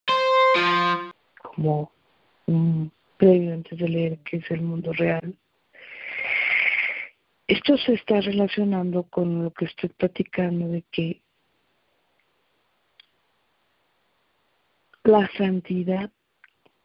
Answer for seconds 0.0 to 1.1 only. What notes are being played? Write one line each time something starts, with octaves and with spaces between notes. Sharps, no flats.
C5
F3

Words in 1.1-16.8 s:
como un previo antes de leer qué es el mundo real, esto se está relacionando con lo que estoy platicando de que la santidad